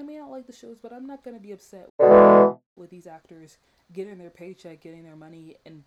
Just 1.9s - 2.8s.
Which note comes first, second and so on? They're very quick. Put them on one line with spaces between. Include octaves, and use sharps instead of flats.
D3 B2 G#3 E3